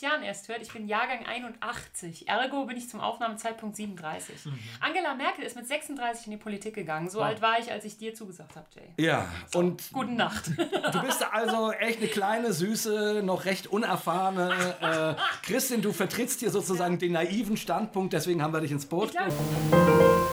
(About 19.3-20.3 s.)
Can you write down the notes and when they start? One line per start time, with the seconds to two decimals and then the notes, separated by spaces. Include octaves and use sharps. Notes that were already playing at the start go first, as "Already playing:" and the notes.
Already playing: D3
19.39 D#3
19.56 D#3
19.72 F2 C5
19.87 F2 A#4
20.00 C5